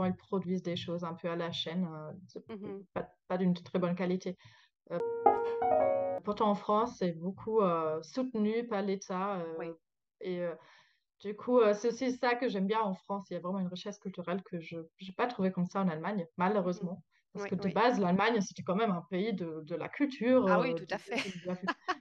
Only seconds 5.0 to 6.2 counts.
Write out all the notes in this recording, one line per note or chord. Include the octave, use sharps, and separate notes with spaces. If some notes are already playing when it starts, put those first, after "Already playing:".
Already playing: A#4
G#4
A#4
F#5
D#5
C#5